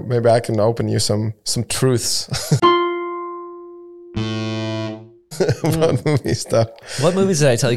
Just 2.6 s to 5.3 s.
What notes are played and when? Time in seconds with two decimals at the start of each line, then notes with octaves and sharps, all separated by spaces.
2.62 F4 C6
4.16 A2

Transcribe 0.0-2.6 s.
Maybe I can open you some some truths